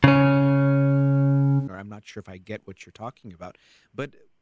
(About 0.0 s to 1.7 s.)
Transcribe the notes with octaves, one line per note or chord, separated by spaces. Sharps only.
C#3 C#4